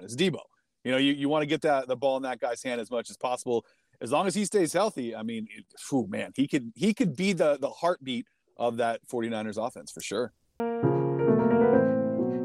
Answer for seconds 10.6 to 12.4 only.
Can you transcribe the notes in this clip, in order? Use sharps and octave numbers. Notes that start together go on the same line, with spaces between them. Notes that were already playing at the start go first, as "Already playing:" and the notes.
Already playing: A#3 A#4
C#3 F3
A#4
B2 F#3 A3 A4
A#3 A#4
A#3 A#4
B3 B4
A2 E3 C4 C5
B2 F#3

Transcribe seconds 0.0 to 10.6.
It's Deebo. You know, you, you want to get that the ball in that guy's hand as much as possible. As long as he stays healthy, I mean, it, phew, man, he could he could be the the heartbeat of that 49ers offense for sure.